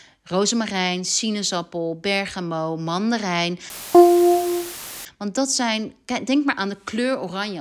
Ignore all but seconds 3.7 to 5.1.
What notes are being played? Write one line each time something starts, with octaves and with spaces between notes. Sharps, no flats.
F4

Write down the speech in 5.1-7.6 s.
Want dat zijn, denk maar aan de kleur oranje.